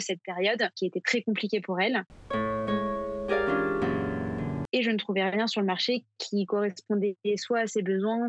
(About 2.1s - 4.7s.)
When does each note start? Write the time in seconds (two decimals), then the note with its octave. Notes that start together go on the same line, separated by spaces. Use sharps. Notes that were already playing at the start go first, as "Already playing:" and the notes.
2.30 A2 C#5
2.67 G#3 C#5
3.28 G4 G#4 A#4 D5 F5
3.46 E3 C#4 D4 F4
3.82 F#2 A#2 E3
4.38 D3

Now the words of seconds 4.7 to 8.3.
Et je ne trouvais rien sur le marché qui correspondait soit à ses besoins,